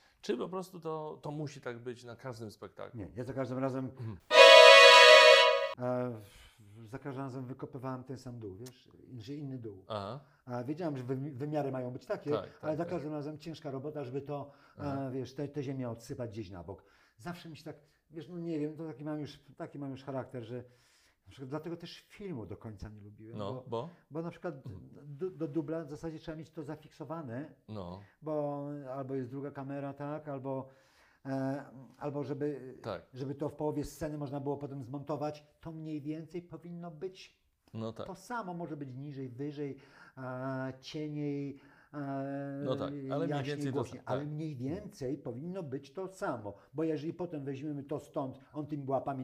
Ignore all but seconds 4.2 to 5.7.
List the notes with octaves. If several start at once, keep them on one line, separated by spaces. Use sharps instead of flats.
B4 C#5 D#5 E5 B5 C#6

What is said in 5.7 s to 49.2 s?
e, za każdym razem wykopywałem ten sam dół, wiesz, że inny dół. Aha, A wiedziałem, że wymi- wymiary mają być takie, Tak, tak, ale za tak. każdym razem ciężka robota, żeby to, e, wiesz, te ziemię odsypać gdzieś na bok. Zawsze mi się tak, wiesz, no nie wiem, to taki mam już, taki mam już charakter, że na przykład dlatego też filmu do końca nie lubiłem, no, bo, bo? bo na przykład do, do dubla w zasadzie trzeba mieć to zafiksowane, No, bo albo jest druga kamera, tak, albo, e, albo żeby, Tak. żeby to w połowie sceny można było potem zmontować, to mniej więcej powinno być no tak. to samo, może być niżej, wyżej, e, cieniej, No tak, ale mniej więcej głośniej, samo, ale tak. mniej więcej powinno być to samo, bo jeżeli potem weźmiemy to stąd, on tymi łapami